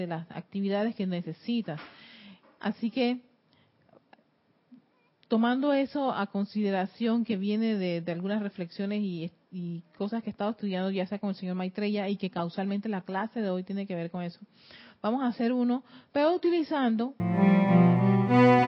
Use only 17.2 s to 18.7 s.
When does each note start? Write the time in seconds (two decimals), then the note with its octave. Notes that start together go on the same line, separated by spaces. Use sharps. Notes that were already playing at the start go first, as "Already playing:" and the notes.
Already playing: A2 F3
17.34 G3
17.65 B2 F3
17.98 G3
18.29 B2 B3